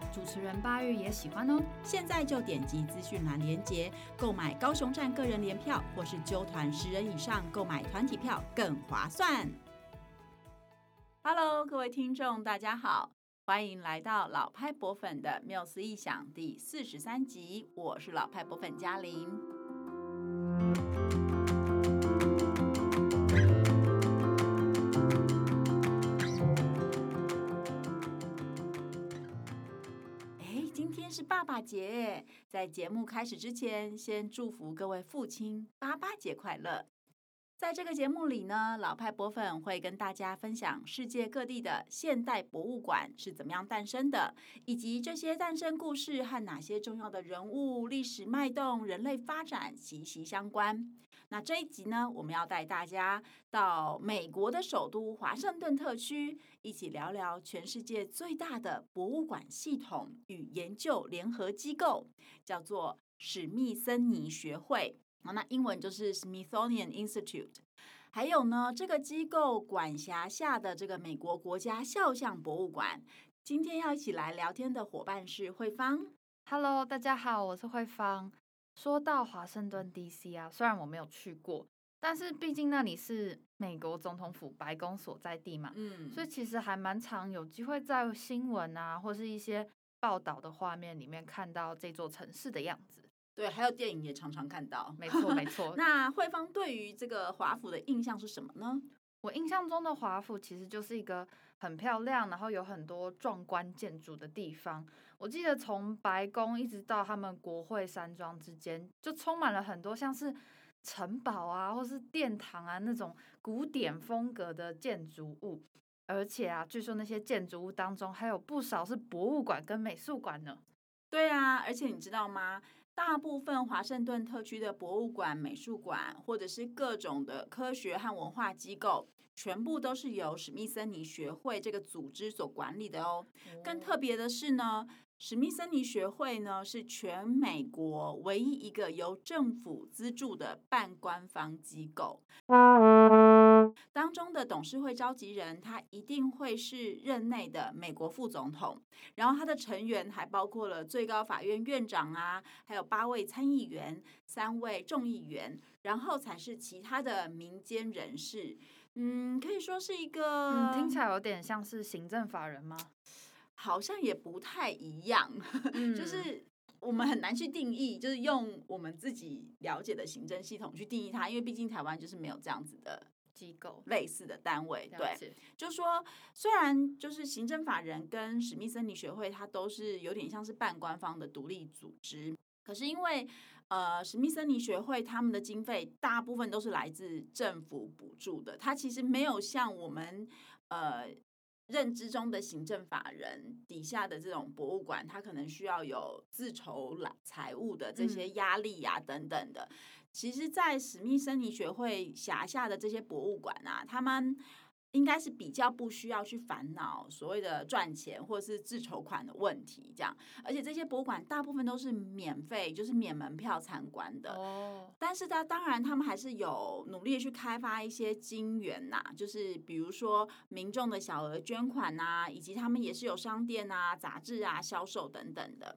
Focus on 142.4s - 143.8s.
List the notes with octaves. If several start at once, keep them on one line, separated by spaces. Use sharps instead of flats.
B3
A3
A3